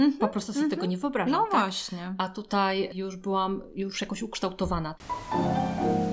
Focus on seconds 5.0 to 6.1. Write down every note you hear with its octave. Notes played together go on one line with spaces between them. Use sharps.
B5
F2 C#3 F3 G#3 A5
F#5
G5
G#2 F3 A#3 F#5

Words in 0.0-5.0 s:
Mhm, Po prostu sobie mhm. tego nie wyobrażam. No tak? właśnie. A tutaj już byłam już jakoś ukształtowana.